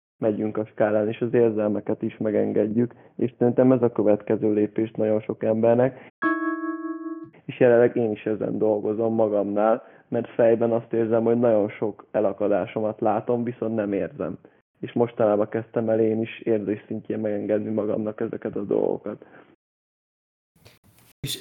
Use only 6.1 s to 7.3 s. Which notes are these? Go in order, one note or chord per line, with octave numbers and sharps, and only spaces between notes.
D#4 E4 C#6 E6 G#6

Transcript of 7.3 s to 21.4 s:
és jelenleg én is ezen dolgozom magamnál, mert fejben azt érzem, hogy nagyon sok elakadásomat látom, viszont nem érzem. És mostanában kezdtem el én is érzés szintjén megengedni magamnak ezeket a dolgokat. És